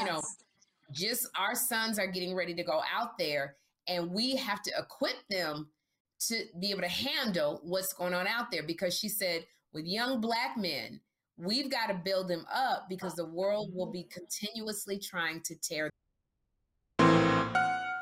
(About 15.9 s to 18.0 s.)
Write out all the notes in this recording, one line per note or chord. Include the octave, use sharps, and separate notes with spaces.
A#1 A2 E3 A#3 C4 C6
F#5 F6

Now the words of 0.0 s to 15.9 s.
you know, just our sons are getting ready to go out there, and we have to equip them to be able to handle what's going on out there. Because she said with young black men we've got to build them up because the world will be continuously trying to tear